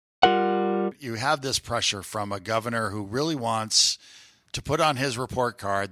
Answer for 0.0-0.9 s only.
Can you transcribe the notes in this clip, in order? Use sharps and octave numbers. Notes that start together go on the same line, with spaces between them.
G3 F4 A#4 F#5